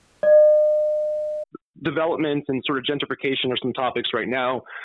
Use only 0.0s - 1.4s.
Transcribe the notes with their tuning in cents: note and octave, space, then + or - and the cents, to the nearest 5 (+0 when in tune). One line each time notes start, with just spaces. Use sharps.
D#5 -45